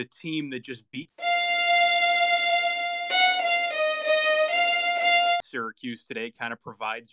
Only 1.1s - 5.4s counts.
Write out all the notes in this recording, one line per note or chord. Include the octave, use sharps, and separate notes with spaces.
F5
F#5
F5
D#5
D#5
F5
F5